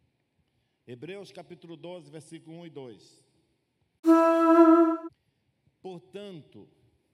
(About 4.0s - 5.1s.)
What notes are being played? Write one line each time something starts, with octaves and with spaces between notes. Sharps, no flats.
E4